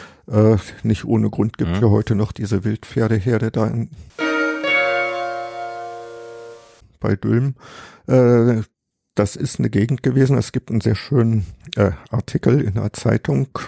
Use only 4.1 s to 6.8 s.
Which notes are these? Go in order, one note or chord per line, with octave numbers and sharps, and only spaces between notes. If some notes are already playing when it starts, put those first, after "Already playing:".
C#4 D#4 A#4
A#2 C#5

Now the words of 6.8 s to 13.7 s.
bei Dülmen. Äh, das ist eine Gegend gewesen. Es gibt einen sehr schönen äh, Artikel in der Zeitung,